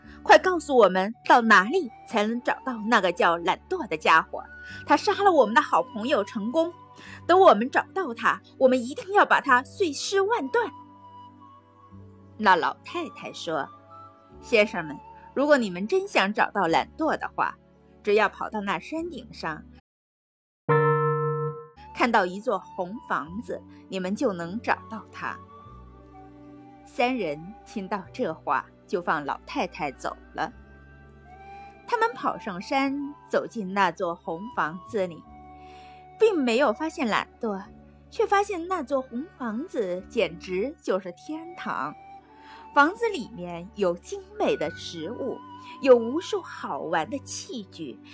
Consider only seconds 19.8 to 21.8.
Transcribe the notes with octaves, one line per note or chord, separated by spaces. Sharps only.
D3 A#4 C6 E6 A6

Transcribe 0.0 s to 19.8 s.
快告诉我们，到哪里才能找到那个叫懒惰的家伙？他杀了我们的好朋友成功。等我们找到他，我们一定要把他碎尸万段。那老太太说：“先生们，如果你们真想找到懒惰的话，只要跑到那山顶上，